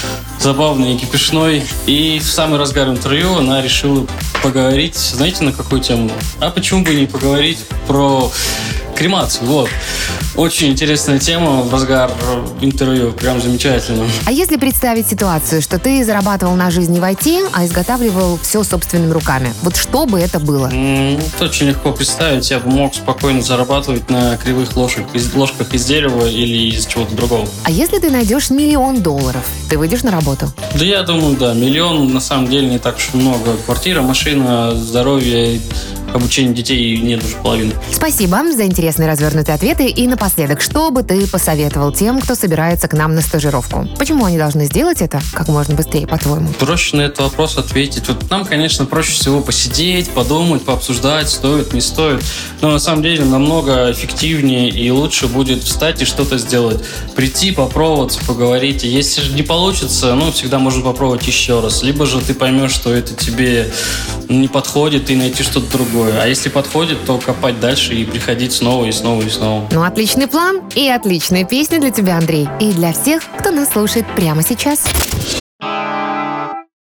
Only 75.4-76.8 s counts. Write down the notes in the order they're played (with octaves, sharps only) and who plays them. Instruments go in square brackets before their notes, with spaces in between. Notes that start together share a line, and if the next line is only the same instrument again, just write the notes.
[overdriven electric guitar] D3 [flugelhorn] G#3 [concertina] D4 G#4 [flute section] E4 G5